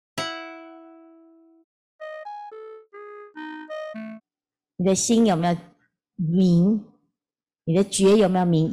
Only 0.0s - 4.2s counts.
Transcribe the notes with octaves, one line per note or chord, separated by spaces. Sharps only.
E4 F#5
D#5
G#5
A4
G#4
D#4
D#5
A3